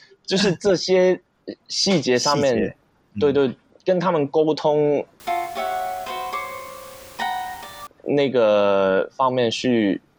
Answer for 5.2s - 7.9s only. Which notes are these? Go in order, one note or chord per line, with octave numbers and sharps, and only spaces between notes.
F4 F#4 A4
G4 C#5 E5 F#5
F#4 B4 C5
C5 C#5 C#6 D6
F#5 G5 A#5 B5
D5